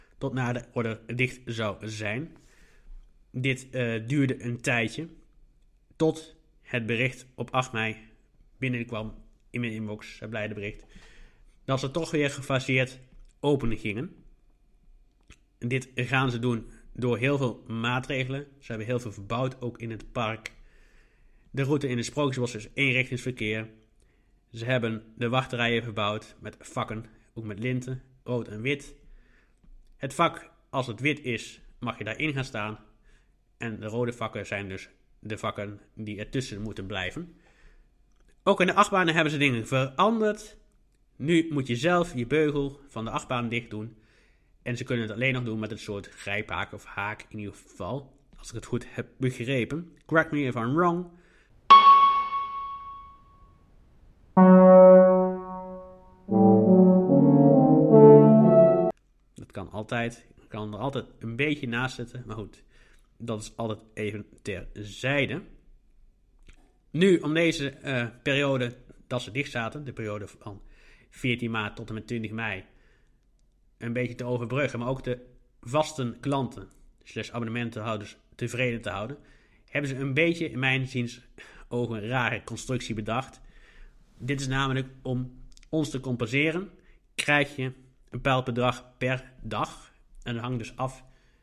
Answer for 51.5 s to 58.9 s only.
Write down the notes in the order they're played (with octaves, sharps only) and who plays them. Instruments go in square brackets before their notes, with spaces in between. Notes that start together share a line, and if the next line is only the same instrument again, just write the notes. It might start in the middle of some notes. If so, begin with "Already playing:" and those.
[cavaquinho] C#6
[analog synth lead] F#3
[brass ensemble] A2 G3
F#3
D3 A3 A#3 C#4
D#3 C4
D3 F3 A3
F3 F#3 B3 C4 F#4 E5